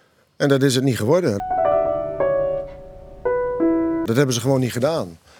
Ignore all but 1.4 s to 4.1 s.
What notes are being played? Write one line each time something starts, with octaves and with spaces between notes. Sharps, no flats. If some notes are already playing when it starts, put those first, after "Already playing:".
Already playing: F#5
F#5
E5
D5
E5
D5
C#5
B4
E4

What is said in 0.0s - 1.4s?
En dat is het niet geworden.